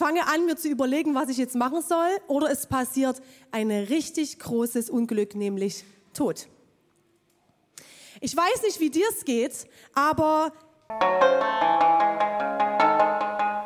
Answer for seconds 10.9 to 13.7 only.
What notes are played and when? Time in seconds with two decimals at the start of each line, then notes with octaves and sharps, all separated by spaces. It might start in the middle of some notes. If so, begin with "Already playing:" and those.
Already playing: A3
11.01 F#3
11.21 C#3 C5
11.41 A3
11.61 E3
11.81 E3
12.00 G#3
12.20 G#3
12.40 C#3
12.60 G#3
12.80 D#3 A4
13.00 G#3
13.21 G#3
13.39 G#3